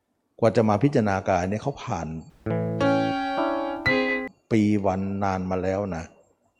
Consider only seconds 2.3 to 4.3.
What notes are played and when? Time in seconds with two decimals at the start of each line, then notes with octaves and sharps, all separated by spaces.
2.46 A2 E3
2.81 C#4 G5
3.38 D4 E4
3.86 C4 G#4 B6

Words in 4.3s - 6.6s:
ปีวันนานมาแล้วนะ